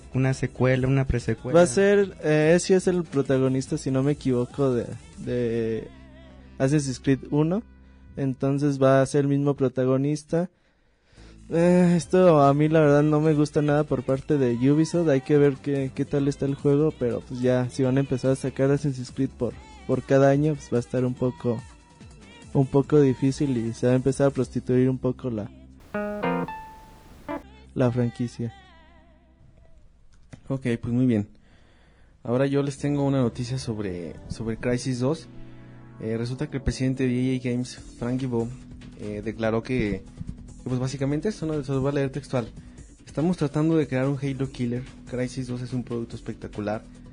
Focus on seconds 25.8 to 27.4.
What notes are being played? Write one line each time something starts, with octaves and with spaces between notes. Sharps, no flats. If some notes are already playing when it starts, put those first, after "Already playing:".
G#3
F3 C4 F4 A#4 B4 D5
A5
D4 E4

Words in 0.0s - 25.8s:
una secuela una presecuela Va a ser, eh, Ezio es el protagonista, si no me equivoco, de, de Assassin's Creed 1. Entonces va a ser el mismo protagonista. Eh, esto a mí la verdad no me gusta nada por parte de Ubisoft. Hay que ver qué, qué tal está el juego. Pero pues ya, si van a empezar a sacar Assassin's Creed por, por cada año, pues va a estar un poco, un poco difícil y se va a empezar a prostituir un poco la,